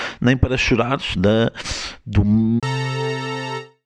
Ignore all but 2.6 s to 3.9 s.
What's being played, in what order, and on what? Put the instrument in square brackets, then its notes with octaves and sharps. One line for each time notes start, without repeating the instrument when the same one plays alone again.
[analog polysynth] C3 A4 A#5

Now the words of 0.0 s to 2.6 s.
nem para chorares da, do,